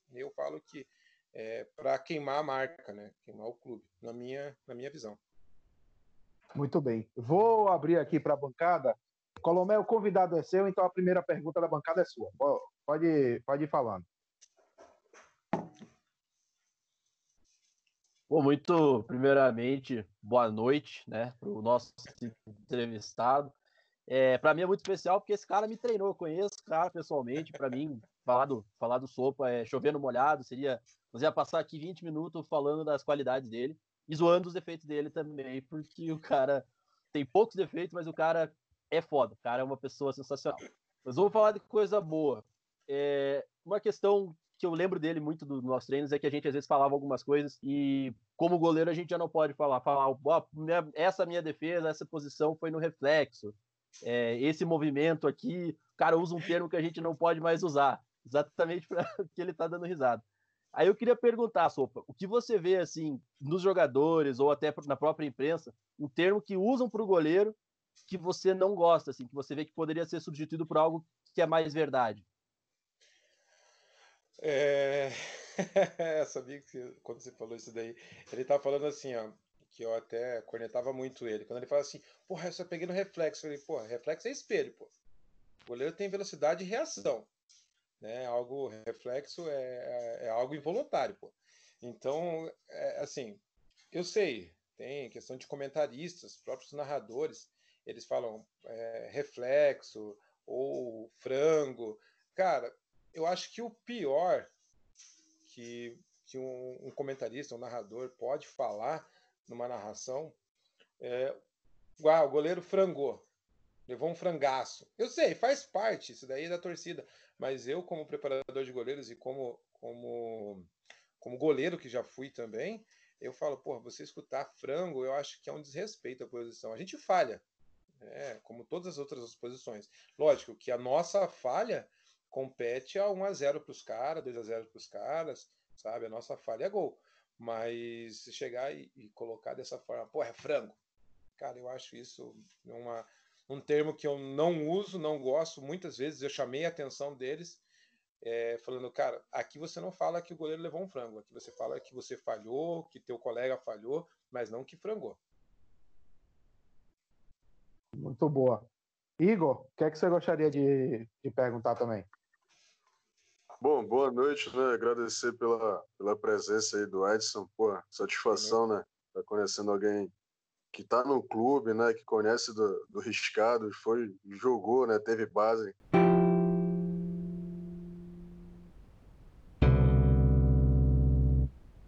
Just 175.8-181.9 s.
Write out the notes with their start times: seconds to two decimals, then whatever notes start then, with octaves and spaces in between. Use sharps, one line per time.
175.94 F3 E4 G4
179.61 C2 B2 D3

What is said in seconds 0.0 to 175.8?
eu falo que é para queimar a marca, né? Queimar o clube, na minha, na minha visão. Muito bem. Vou abrir aqui para a bancada Colomé, o convidado é seu, então a primeira pergunta da bancada é sua. Pode, pode ir falando. Bom, muito primeiramente, boa noite, né, para o nosso entrevistado. É, para mim é muito especial porque esse cara me treinou, eu conheço o cara pessoalmente. Para mim, falar do, falar do Sopa é chovendo molhado, seria. Nós ia passar aqui 20 minutos falando das qualidades dele e zoando os defeitos dele também, porque o cara tem poucos defeitos, mas o cara é foda. O cara é uma pessoa sensacional. Mas vamos falar de coisa boa. É, uma questão que eu lembro dele muito dos nossos treinos é que a gente às vezes falava algumas coisas e como goleiro a gente já não pode falar, falar oh, minha, essa minha defesa, essa posição foi no reflexo. É, esse movimento aqui, o cara usa um termo que a gente não pode mais usar, exatamente para que ele está dando risada. Aí eu queria perguntar, Sopa, o que você vê assim nos jogadores ou até na própria imprensa, um termo que usam para o goleiro que você não gosta, assim, que você vê que poderia ser substituído por algo que é mais verdade? É... Sabia que quando você falou isso daí, ele tá falando assim, ó, que eu até cornetava muito ele. Quando ele fala assim, porra, eu só peguei no reflexo. Eu falei, porra, reflexo é espelho, pô. O goleiro tem velocidade e reação. Né? Algo reflexo é, é, é algo involuntário, pô. Então, é, assim, eu sei, tem questão de comentaristas, próprios narradores, eles falam é, reflexo ou frango. Cara, eu acho que o pior que, que um, um comentarista, um narrador pode falar numa narração é ah, o goleiro frangou, levou um frangaço. Eu sei, faz parte, isso daí é da torcida, mas eu, como preparador de goleiros e como, como, como goleiro que já fui também, eu falo, porra, você escutar frango, eu acho que é um desrespeito à posição. A gente falha, é, como todas as outras posições. Lógico que a nossa falha compete a 1 a 0 para os caras, 2 a 0 para os caras, sabe? A nossa falha é gol. Mas se chegar e, e, colocar dessa forma, pô, é frango. Cara, eu acho isso uma, um termo que eu não uso, não gosto. Muitas vezes eu chamei a atenção deles, é, falando, cara, aqui você não fala que o goleiro levou um frango, aqui você fala que você falhou, que teu colega falhou, mas não que frangou. Muito boa. Igor, o que é que você gostaria de, de perguntar também? Bom, boa noite, né? Agradecer pela, pela presença aí do Edson. Pô, satisfação, né? Tá conhecendo alguém que tá no clube, né? Que conhece do, do riscado, foi, jogou, né? Teve base.